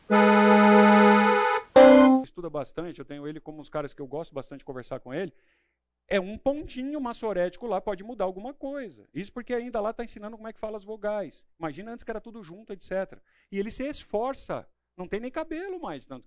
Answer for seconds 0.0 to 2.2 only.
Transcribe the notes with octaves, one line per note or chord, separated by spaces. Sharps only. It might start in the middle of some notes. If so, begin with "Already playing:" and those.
G#3 G#4 A4 B4
C4 D4 B4 C6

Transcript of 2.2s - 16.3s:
estuda bastante, eu tenho ele como uns caras que eu gosto bastante de conversar com ele. É um pontinho massorético lá, pode mudar alguma coisa. Isso porque ainda lá está ensinando como é que fala as vogais. Imagina antes que era tudo junto, etc. E ele se esforça. Não tem nem cabelo mais, tanto